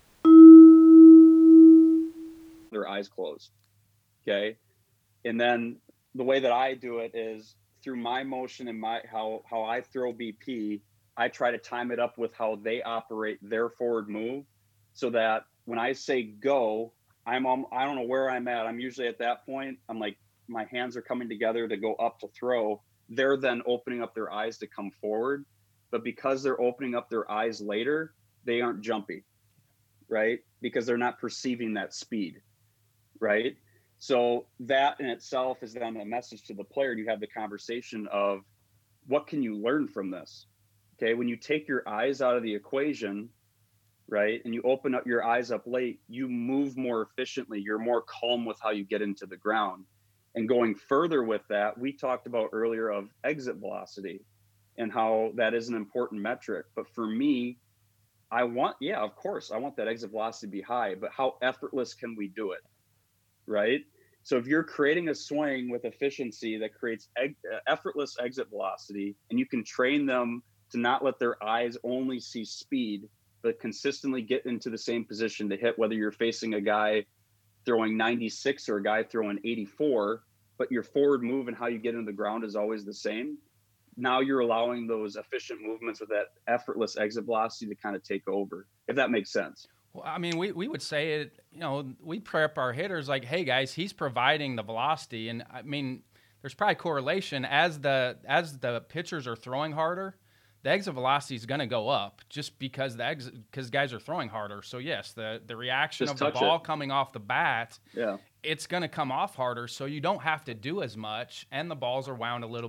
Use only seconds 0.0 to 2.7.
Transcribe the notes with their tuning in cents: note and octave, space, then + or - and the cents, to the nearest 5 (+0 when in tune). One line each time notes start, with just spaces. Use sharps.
E4 -35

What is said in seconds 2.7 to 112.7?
their eyes closed. Okay. And then the way that I do it is through my motion and my how how I throw BP, I try to time it up with how they operate their forward move so that when I say go, I'm on, I don't know where I'm at. I'm usually at that point. I'm like my hands are coming together to go up to throw, they're then opening up their eyes to come forward. But because they're opening up their eyes later, they aren't jumpy, right? Because they're not perceiving that speed, right? So that in itself is then a message to the player. And you have the conversation of what can you learn from this? Okay, when you take your eyes out of the equation, right, and you open up your eyes up late, you move more efficiently. You're more calm with how you get into the ground. And going further with that, we talked about earlier of exit velocity and how that is an important metric. But for me, I want, yeah, of course, I want that exit velocity to be high, but how effortless can we do it? Right. So if you're creating a swing with efficiency that creates eg- uh, effortless exit velocity, and you can train them to not let their eyes only see speed, but consistently get into the same position to hit, whether you're facing a guy throwing 96 or a guy throwing 84, but your forward move and how you get into the ground is always the same. Now you're allowing those efficient movements with that effortless exit velocity to kind of take over, if that makes sense. Well, I mean, we, we would say it, you know, we prep our hitters like, hey guys, he's providing the velocity. And I mean, there's probably correlation as the as the pitchers are throwing harder, the exit velocity is going to go up just because the exit because guys are throwing harder. So yes, the the reaction just of the ball it. coming off the bat, yeah, it's going to come off harder. So you don't have to do as much, and the balls are wound a little